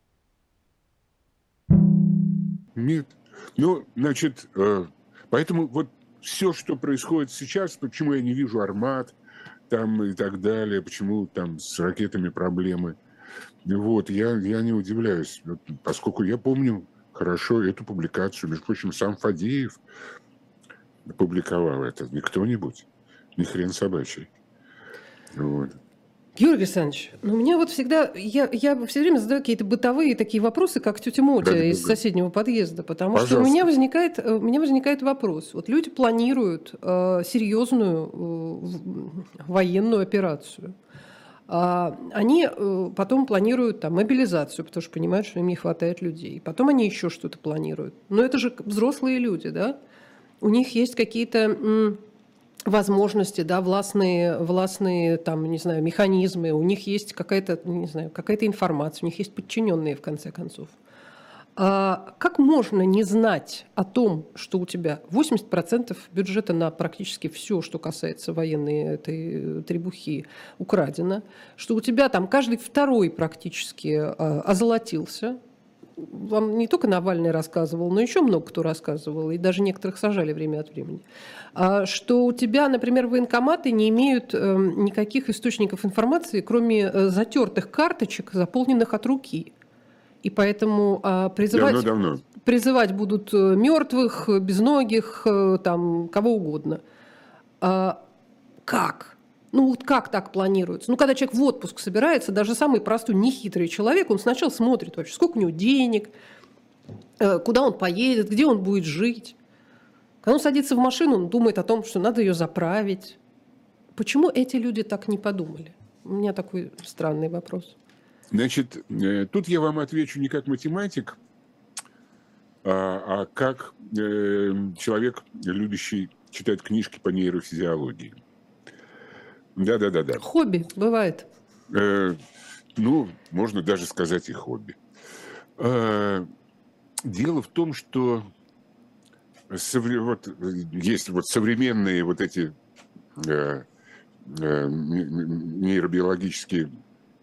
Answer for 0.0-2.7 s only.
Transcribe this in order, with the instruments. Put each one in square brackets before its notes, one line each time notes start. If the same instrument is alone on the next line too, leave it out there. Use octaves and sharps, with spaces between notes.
[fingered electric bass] E3 G3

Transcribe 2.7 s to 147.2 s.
нет. Ну, значит, э, поэтому вот все, что происходит сейчас, почему я не вижу армат там и так далее, почему там с ракетами проблемы, вот, я, я не удивляюсь, поскольку я помню хорошо эту публикацию. Между прочим, сам Фадеев публиковал это, не кто-нибудь, не хрен собачий. Вот. Юрий Александрович, ну у меня вот всегда, я, я все время задаю какие-то бытовые такие вопросы, как тетя Мотя да, из да, соседнего подъезда, потому Пожалуйста. что у меня возникает, у меня возникает вопрос. Вот люди планируют э, серьезную э, военную операцию. А они э, потом планируют там, мобилизацию, потому что понимают, что им не хватает людей. Потом они еще что-то планируют. Но это же взрослые люди, да? У них есть какие-то возможности, да, властные, властные там, не знаю, механизмы, у них есть какая-то, не знаю, какая-то информация, у них есть подчиненные, в конце концов. А как можно не знать о том, что у тебя 80% бюджета на практически все, что касается военной этой требухи, украдено, что у тебя там каждый второй практически а, озолотился, вам не только Навальный рассказывал, но еще много кто рассказывал, и даже некоторых сажали время от времени, а, что у тебя, например, военкоматы не имеют эм, никаких источников информации, кроме э, затертых карточек, заполненных от руки. И поэтому а, призывать, давно, давно. призывать будут э, мертвых, безногих, э, там, кого угодно. А, как? Ну вот как так планируется? Ну когда человек в отпуск собирается, даже самый простой, нехитрый человек, он сначала смотрит вообще, сколько у него денег, э, куда он поедет, где он будет жить. Когда он садится в машину, он думает о том, что надо ее заправить. Почему эти люди так не подумали? У меня такой странный вопрос. Значит, э, тут я вам отвечу не как математик, а, а как э, человек, любящий читать книжки по нейрофизиологии. Да, да, да, да. Хобби бывает. Э, ну, можно даже сказать и хобби. Э, дело в том, что вот, есть вот современные вот эти э, э, нейробиологические